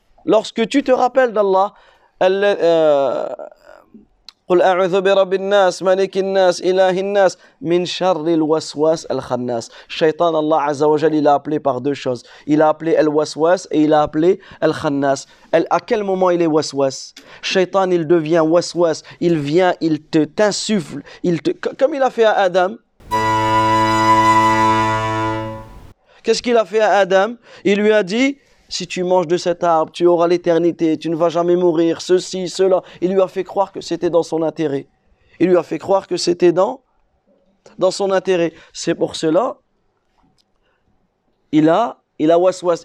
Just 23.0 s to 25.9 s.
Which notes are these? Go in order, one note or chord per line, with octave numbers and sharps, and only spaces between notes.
A2 B5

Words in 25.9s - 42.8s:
qu'est-ce qu'il a fait à Adam il lui a dit si tu manges de cet arbre, tu auras l'éternité, tu ne vas jamais mourir, ceci, cela. Il lui a fait croire que c'était dans son intérêt. Il lui a fait croire que c'était dans dans son intérêt. C'est pour cela, il a, il a waswas.